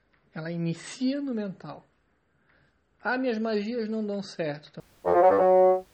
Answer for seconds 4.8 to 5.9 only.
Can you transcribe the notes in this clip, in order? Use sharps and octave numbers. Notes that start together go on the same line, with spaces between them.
F2
F3
F#3
G2
F#3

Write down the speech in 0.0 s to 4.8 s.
ela inicia no mental. Ah, minhas magias não dão certo.